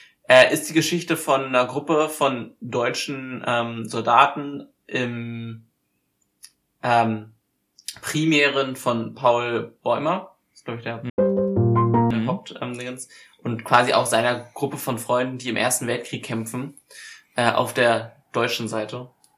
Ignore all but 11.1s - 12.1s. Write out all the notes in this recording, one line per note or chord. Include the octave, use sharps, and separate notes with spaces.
G3 C5
C5
A#2
C6
A#3 A#5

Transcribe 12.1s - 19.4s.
der Hauptdingens, ähm, und quasi auch seiner Gruppe von Freunden, die im Ersten Weltkrieg kämpfen, äh, auf der deutschen Seite.